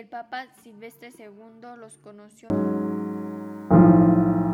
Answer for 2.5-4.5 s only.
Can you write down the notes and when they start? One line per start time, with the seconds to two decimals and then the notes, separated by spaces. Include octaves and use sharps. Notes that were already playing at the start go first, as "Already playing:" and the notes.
Already playing: G#2 F#3 C#4
3.71 B1 A2 F3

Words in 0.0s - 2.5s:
el Papa Silvestre II los conoció